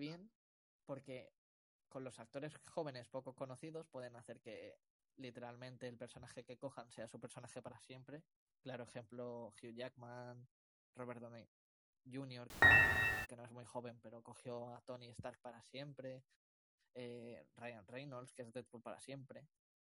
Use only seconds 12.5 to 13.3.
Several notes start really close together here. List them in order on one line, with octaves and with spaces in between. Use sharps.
A#6 A6 E7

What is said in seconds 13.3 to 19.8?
que no es muy joven, pero cogió a Tony Stark para siempre. Eh, Ryan Reynolds, que es Deadpool para siempre.